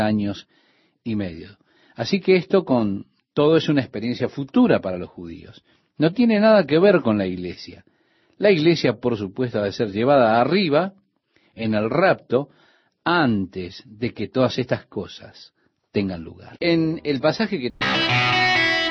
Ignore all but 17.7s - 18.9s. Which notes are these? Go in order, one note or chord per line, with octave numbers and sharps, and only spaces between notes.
C2
E4
B2
F#4
E4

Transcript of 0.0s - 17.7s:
años y medio. Así que esto con todo es una experiencia futura para los judíos. No tiene nada que ver con la iglesia. La iglesia, por supuesto, debe ser llevada arriba en el rapto antes de que todas estas cosas tengan lugar. En el pasaje que